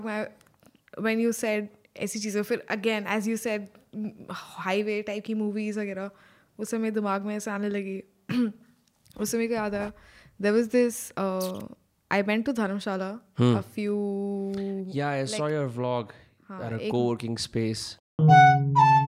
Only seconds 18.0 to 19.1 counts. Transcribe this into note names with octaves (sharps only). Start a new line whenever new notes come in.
D#3
C#3 F#5
B5
A5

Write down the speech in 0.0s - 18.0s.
में when you said ऐसी चीज़ें फिर again as you said highway type की movies वगैरह उस समय दिमाग में ऐसे आने लगी उस समय को याद आया there was this I went to Dharamshala a few Yeah, I saw your vlog हाँ, at a एक- co-working space.